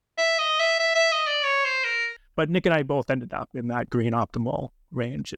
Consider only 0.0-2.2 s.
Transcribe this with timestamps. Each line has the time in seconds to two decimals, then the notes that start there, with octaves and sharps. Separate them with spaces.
0.18 E5
0.39 D#5
0.59 E5
0.79 E5
0.95 E5
1.12 D#5
1.27 D5
1.43 C#5
1.64 C5
1.85 A#4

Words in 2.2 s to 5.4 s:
But Nick and I both ended up in that green optimal range.